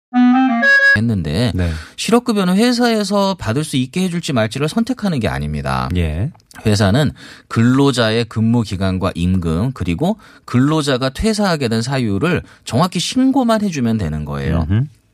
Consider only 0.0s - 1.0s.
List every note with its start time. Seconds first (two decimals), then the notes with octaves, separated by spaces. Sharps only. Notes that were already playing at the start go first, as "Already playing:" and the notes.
0.14 B3
0.33 C4
0.48 A#3
0.62 C#5
0.78 C#5